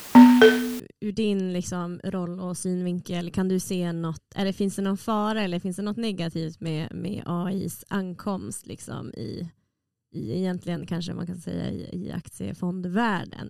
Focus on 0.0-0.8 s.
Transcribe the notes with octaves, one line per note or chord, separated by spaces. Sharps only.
B3
A4